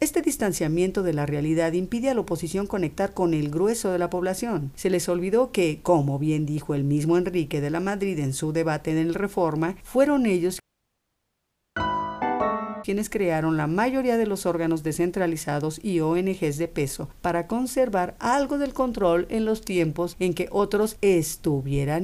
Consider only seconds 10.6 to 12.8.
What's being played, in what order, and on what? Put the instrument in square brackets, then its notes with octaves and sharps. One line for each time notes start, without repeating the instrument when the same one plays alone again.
[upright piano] G#1 [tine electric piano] E5 [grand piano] B5 F#6
[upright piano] B3 [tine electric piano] D#4 G4 [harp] F#5 A5 C7
[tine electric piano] G#3 E6 A#6 [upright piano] A3 E5 [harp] D#5 [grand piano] C#6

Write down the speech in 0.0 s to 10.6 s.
Este distanciamiento de la realidad impide a la oposición conectar con el grueso de la población. Se les olvidó que, como bien dijo el mismo Enrique de la Madrid en su debate en el Reforma, fueron ellos